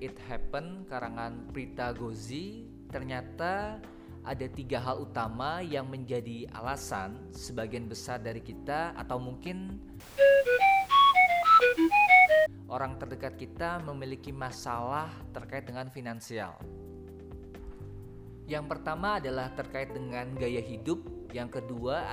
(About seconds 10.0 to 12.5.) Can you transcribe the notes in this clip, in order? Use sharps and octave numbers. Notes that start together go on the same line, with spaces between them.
C#5
B4
G5
C#6
F#5
F5
E6
B4
E4
G#5
F#5
D#5